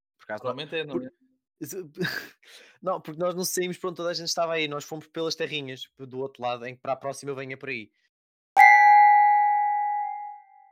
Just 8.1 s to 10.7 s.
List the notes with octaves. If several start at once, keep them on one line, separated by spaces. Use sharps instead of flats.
G5 G#5 B6 C7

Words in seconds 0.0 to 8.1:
Por acaso, não, Provavelmente é, não é? não, porque nós não saímos para onde toda a gente estava aí, nós fomos pelas terrinhas do outro lado, em que para a próxima eu venha por aí.